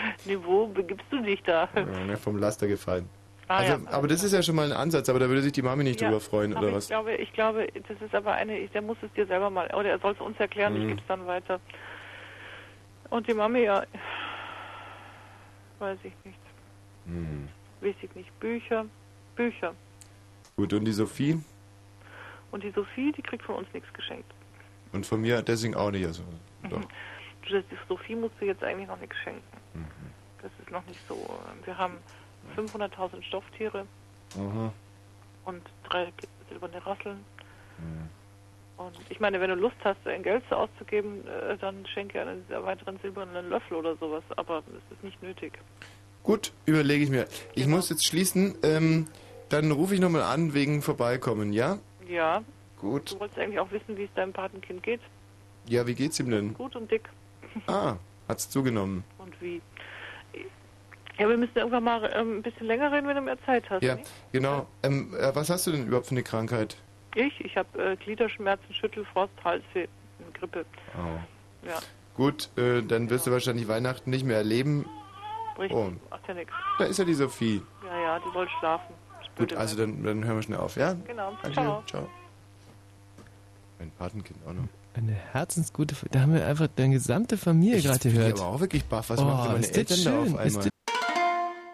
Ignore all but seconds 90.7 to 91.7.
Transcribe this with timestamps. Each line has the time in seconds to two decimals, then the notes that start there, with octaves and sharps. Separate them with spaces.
90.88 A#4
90.95 B4
91.02 F5
91.09 D#4
91.16 F4